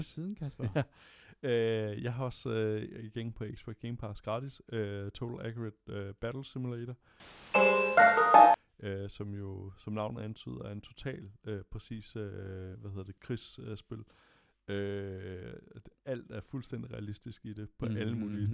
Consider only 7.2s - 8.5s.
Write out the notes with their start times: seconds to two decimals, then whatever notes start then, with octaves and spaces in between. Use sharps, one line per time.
7.54 G3 G#3 C5 E7
7.97 A3 F5 F6 F#6 A#6
8.17 A#4 D#6
8.34 D#4 F5 G#5 A5